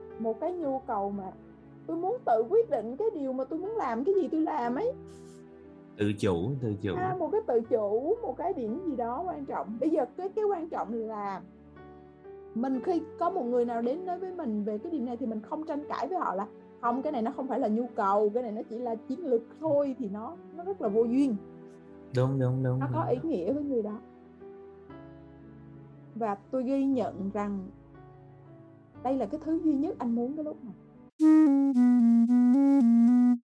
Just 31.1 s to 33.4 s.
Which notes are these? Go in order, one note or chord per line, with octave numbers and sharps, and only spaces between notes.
D#4
C#4
B3
A#3
B3
C#4
A#3
B3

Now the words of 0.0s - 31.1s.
một cái nhu cầu mà tôi muốn tự quyết định cái điều mà tôi muốn làm cái gì tôi làm ấy. Tự chủ tự chủ. À, một cái tự chủ một cái điểm gì đó quan trọng. Bây giờ cái cái quan trọng là mình khi có một người nào đến nói với mình về cái điểm này thì mình không tranh cãi với họ là không cái này nó không phải là nhu cầu cái này nó chỉ là chiến lược thôi thì nó nó rất là vô duyên. Đúng đúng đúng nó có ý nghĩa với người đó. Và tôi ghi nhận rằng đây là cái thứ duy nhất anh muốn cái lúc này.